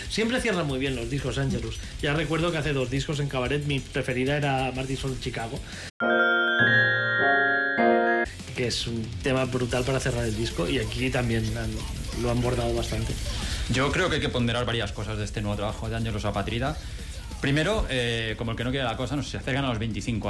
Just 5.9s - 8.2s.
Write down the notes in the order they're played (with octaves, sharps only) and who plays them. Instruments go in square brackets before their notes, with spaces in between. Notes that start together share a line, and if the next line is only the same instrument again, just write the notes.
[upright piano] A#3 F4 C5 D#5 [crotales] F6
[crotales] G6
F6
G6
[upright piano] A#2 G3 C4 [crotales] G#6
[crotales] A#6
G#6
[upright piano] G3 C#4 G#4 C#5 F5
[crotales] A#6
[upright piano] A#3 F4 C5 D#5 [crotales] C7
[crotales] G#6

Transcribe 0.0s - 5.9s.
Siempre cierran muy bien los discos Angelus. Ya recuerdo que hace dos discos en Cabaret mi preferida era Martin Sol Chicago,